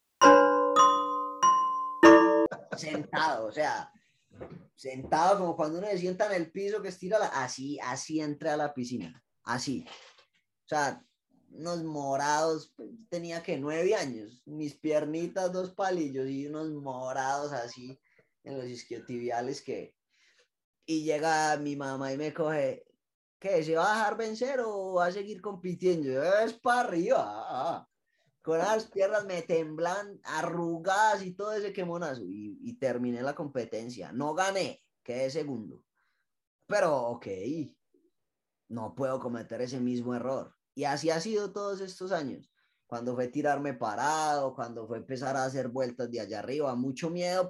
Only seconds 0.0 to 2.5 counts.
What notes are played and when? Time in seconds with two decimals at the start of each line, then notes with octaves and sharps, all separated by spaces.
0.22 D4 B4 C#5 B5 C6
0.76 C6 D#6
1.43 C6
2.03 E4 A4 D5 B5 C#6 D6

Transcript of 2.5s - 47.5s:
sentado, o sea, sentado como cuando uno se sienta en el piso que estira, así, así entré a la piscina, así. O sea, unos morados, pues, tenía que nueve años, mis piernitas, dos palillos y unos morados así en los isquiotibiales que... Y llega mi mamá y me coge, ¿qué? ¿Se va a dejar vencer o va a seguir compitiendo? Es para arriba. Con las piernas me temblan, arrugadas y todo ese quemonazo. Y, y terminé la competencia. No gané, quedé segundo. Pero, ok, no puedo cometer ese mismo error. Y así ha sido todos estos años. Cuando fue tirarme parado, cuando fue empezar a hacer vueltas de allá arriba, mucho miedo,